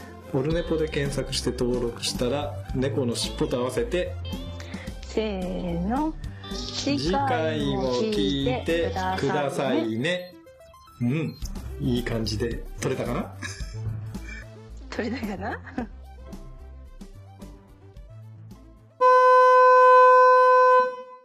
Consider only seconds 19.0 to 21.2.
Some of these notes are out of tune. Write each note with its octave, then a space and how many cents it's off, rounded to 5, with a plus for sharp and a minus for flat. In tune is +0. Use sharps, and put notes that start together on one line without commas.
B4 +45